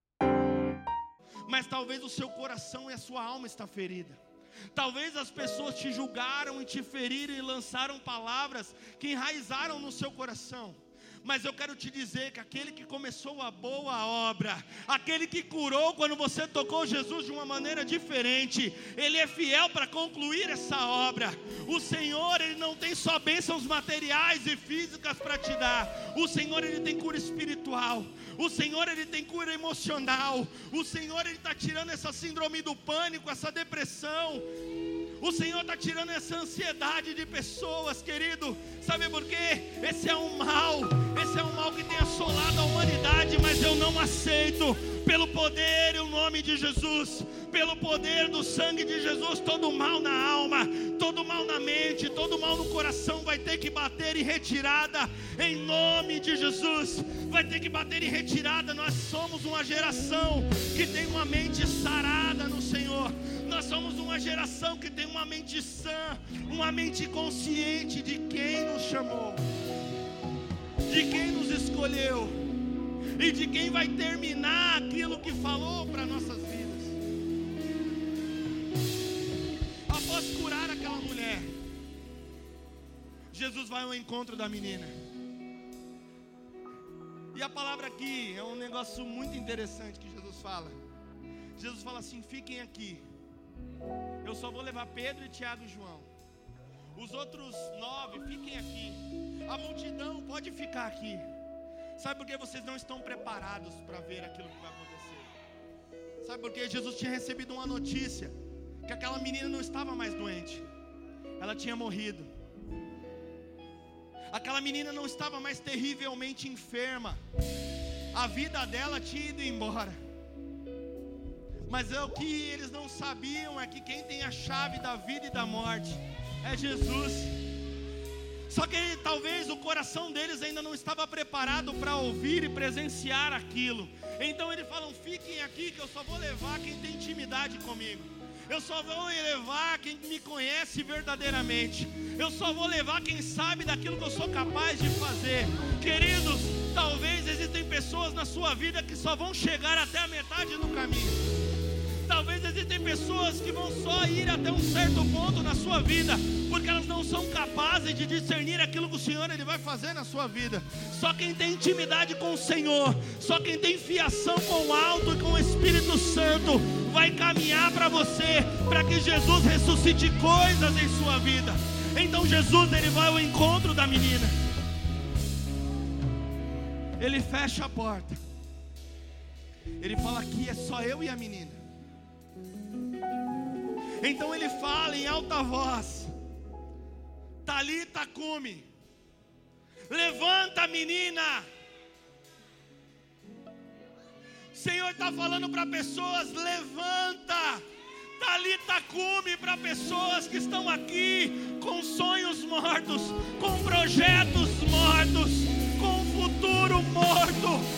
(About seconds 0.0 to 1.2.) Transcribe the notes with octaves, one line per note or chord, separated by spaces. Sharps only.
F2 D3 G3 C4 G5
A#5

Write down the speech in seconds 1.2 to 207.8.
mas talvez o seu coração e a sua alma está ferida. Talvez as pessoas te julgaram e te feriram e lançaram palavras que enraizaram no seu coração. Mas eu quero te dizer que aquele que começou a boa obra, aquele que curou quando você tocou Jesus de uma maneira diferente, ele é fiel para concluir essa obra. O Senhor, ele não tem só bênçãos materiais e físicas para te dar. O Senhor, ele tem cura espiritual. O Senhor, ele tem cura emocional. O Senhor, ele está tirando essa síndrome do pânico, essa depressão. O Senhor está tirando essa ansiedade de pessoas, querido. Sabe por quê? Esse é um mal, esse é um mal que tem assolado a humanidade, mas eu não aceito. Pelo poder e o nome de Jesus, pelo poder do sangue de Jesus, todo mal na alma, todo mal na mente, todo mal no coração vai ter que bater em retirada, em nome de Jesus, vai ter que bater em retirada. Nós somos uma geração que tem uma mente sarada no Senhor, nós somos uma geração que tem uma mente sã, uma mente consciente de quem nos chamou, de quem nos escolheu e de quem vai terminar aquilo que falou para nossas vidas. Após curar aquela mulher, Jesus vai ao encontro da menina. E a palavra aqui é um negócio muito interessante que Jesus fala. Jesus fala assim: fiquem aqui eu só vou levar Pedro e Tiago e João. Os outros nove, fiquem aqui. A multidão pode ficar aqui. Sabe por que vocês não estão preparados para ver aquilo que vai acontecer? Sabe por que Jesus tinha recebido uma notícia que aquela menina não estava mais doente. Ela tinha morrido. Aquela menina não estava mais terrivelmente enferma. A vida dela tinha ido embora. Mas é o que eles não sabiam é que quem tem a chave da vida e da morte é Jesus. Só que talvez o coração deles ainda não estava preparado para ouvir e presenciar aquilo. Então eles falam: fiquem aqui, que eu só vou levar quem tem intimidade comigo. Eu só vou levar quem me conhece verdadeiramente. Eu só vou levar quem sabe daquilo que eu sou capaz de fazer. Queridos, talvez existem pessoas na sua vida que só vão chegar até a metade do caminho. Existem pessoas que vão só ir até um certo ponto na sua vida, porque elas não são capazes de discernir aquilo que o Senhor ele vai fazer na sua vida. Só quem tem intimidade com o Senhor, só quem tem fiação com o alto e com o Espírito Santo, vai caminhar para você, para que Jesus ressuscite coisas em sua vida. Então Jesus ele vai ao encontro da menina. Ele fecha a porta. Ele fala aqui é só eu e a menina. Então ele fala em alta voz: Talita cume, levanta menina. O Senhor está falando para pessoas: levanta. Talita cume para pessoas que estão aqui com sonhos mortos, com projetos mortos, com futuro morto.